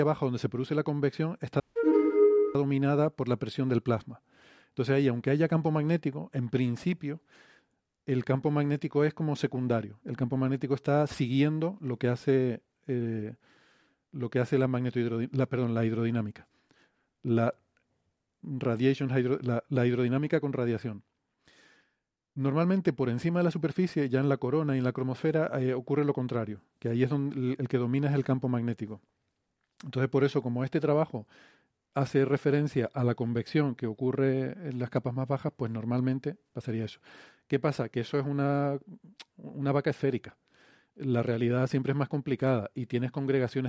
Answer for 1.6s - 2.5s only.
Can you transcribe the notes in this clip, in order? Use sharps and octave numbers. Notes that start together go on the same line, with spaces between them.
A#4
D#4
G#4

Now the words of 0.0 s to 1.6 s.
abajo donde se produce la convección está